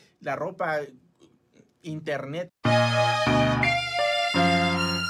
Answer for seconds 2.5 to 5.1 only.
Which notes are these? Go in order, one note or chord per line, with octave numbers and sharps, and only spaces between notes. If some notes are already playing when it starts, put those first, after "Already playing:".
A#2 D#5 G#5
D2 B2 D7
F5 C7 D7
D5
F#2 F3
F6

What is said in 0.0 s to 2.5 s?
la ropa, internet?